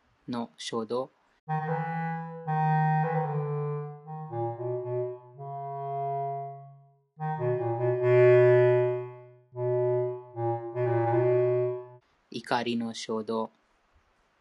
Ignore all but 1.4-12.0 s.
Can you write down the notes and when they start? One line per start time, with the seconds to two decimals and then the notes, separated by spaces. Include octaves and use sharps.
1.49 D#3
1.61 D#3
1.68 E3
2.47 D#3
3.04 E3
3.15 D#3
3.25 D3
4.04 D#3
4.31 A#2
4.57 B2
4.83 B2
5.36 C#3
7.19 D#3
7.39 B2
7.59 A#2
7.77 B2
7.98 B2
9.55 B2
10.33 A#2
10.75 B2
10.86 A#2
11.06 A#2
11.12 B2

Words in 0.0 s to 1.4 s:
の衝動、